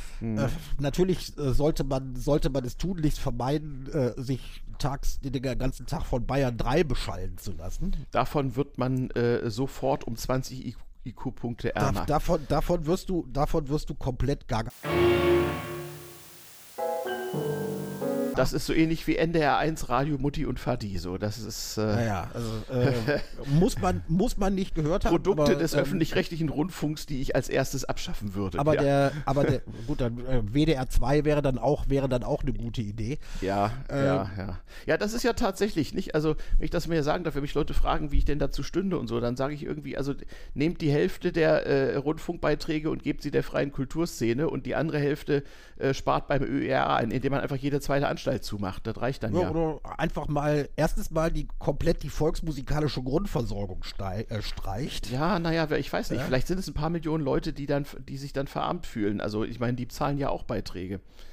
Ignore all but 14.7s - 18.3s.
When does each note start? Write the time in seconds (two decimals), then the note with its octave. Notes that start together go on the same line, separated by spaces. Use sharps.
14.85 E2 A2 D3 F4 C#5
16.78 B4 C5 E5 G#5
17.05 F#4 G6 F#7
17.33 G1 D#3 A4
18.01 B3 C#4 G#4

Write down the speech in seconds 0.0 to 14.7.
Mhm. Äh, natürlich äh, sollte man, sollte man es tunlichst vermeiden, äh, sich tags, den ganzen Tag von Bayern 3 beschallen zu lassen. Davon wird man äh, sofort um 20 IQ-Punkte ärmer. Da, davon, davon, wirst du, davon wirst du komplett gaga.